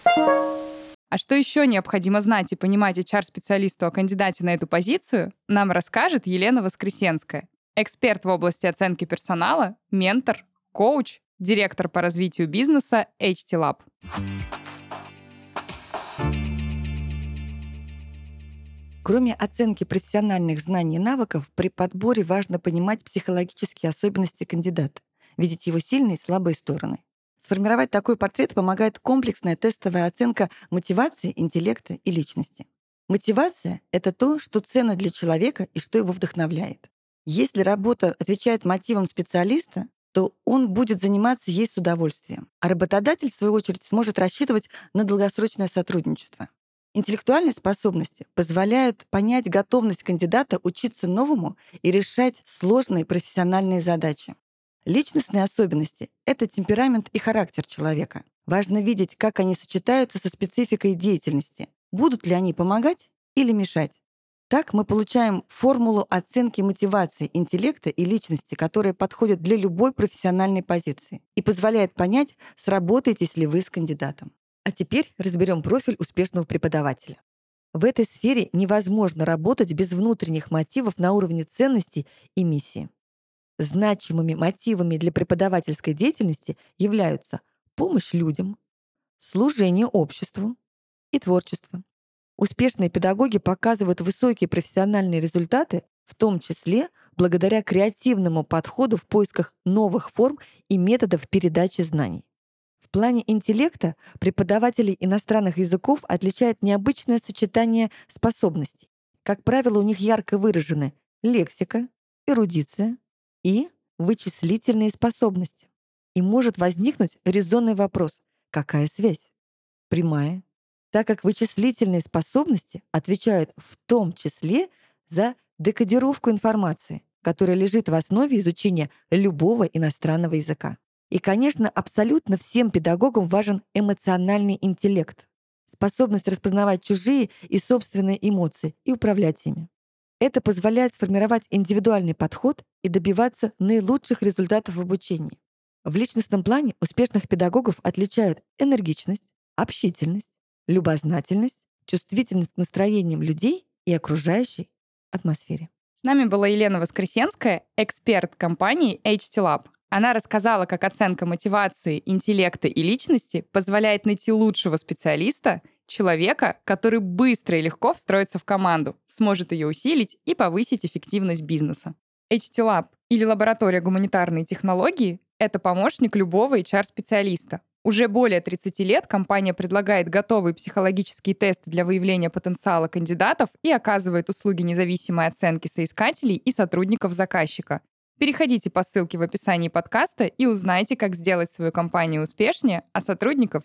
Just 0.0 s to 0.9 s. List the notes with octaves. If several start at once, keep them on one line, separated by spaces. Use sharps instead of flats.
F5
D#4
C#5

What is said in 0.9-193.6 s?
А что еще необходимо знать и понимать HR-специалисту о кандидате на эту позицию, нам расскажет Елена Воскресенская, эксперт в области оценки персонала, ментор, коуч, директор по развитию бизнеса HT Lab. Кроме оценки профессиональных знаний и навыков, при подборе важно понимать психологические особенности кандидата, видеть его сильные и слабые стороны. Сформировать такой портрет помогает комплексная тестовая оценка мотивации, интеллекта и личности. Мотивация— это то, что ценно для человека и что его вдохновляет. Если работа отвечает мотивам специалиста, то он будет заниматься ей с удовольствием. А работодатель, в свою очередь, сможет рассчитывать на долгосрочное сотрудничество. Интеллектуальные способности позволяют понять готовность кандидата учиться новому и решать сложные профессиональные задачи. Личностные особенности— это темперамент и характер человека. Важно видеть, как они сочетаются со спецификой деятельности. Будут ли они помогать или мешать? Так мы получаем формулу оценки мотивации интеллекта и личности, которая подходит для любой профессиональной позиции и позволяет понять, сработаетесь ли вы с кандидатом. А теперь разберем профиль успешного преподавателя. В этой сфере невозможно работать без внутренних мотивов на уровне ценностей и миссии. Значимыми мотивами для преподавательской деятельности являются помощь людям, служение обществу и творчество. Успешные педагоги показывают высокие профессиональные результаты, в том числе благодаря креативному подходу в поисках новых форм и методов передачи знаний. В плане интеллекта преподавателей иностранных языков отличает необычное сочетание способностей. Как правило, у них ярко выражены лексика, эрудиция и вычислительные способности. И может возникнуть резонный вопрос– какая связь? Прямая, так как вычислительные способности отвечают в том числе за декодировку информации, которая лежит в основе изучения любого иностранного языка. И, конечно, абсолютно всем педагогам важен эмоциональный интеллект, способность распознавать чужие и собственные эмоции и управлять ими. Это позволяет сформировать индивидуальный подход и добиваться наилучших результатов в обучении. В личностном плане успешных педагогов отличают энергичность, общительность, любознательность, чувствительность к настроениям людей и окружающей атмосфере. С нами была Елена Воскресенская, эксперт компании HT Lab. Она рассказала, как оценка мотивации, интеллекта и личности позволяет найти лучшего специалиста, человека, который быстро и легко встроится в команду, сможет ее усилить и повысить эффективность бизнеса. HT Lab или лаборатория гуманитарной технологии— это помощник любого HR-специалиста. Уже более 30 лет компания предлагает готовые психологические тесты для выявления потенциала кандидатов и оказывает услуги независимой оценки соискателей и сотрудников заказчика. Переходите по ссылке в описании подкаста и узнайте, как сделать свою компанию успешнее, а сотрудников